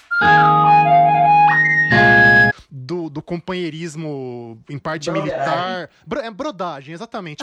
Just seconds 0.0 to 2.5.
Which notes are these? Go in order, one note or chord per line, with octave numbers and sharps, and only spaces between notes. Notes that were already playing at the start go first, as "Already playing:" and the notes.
F6
F2 D#3 A#3 G#4 G#6
F6
D#6
G#5
F5
G#5
F5
G#5
A#6
C7
A#6
C2 A#2 F3 G#3 F4 G#6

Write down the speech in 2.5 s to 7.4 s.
do, do companheirismo em parte brodagem. militar. Bro, é brodagem, exatamente.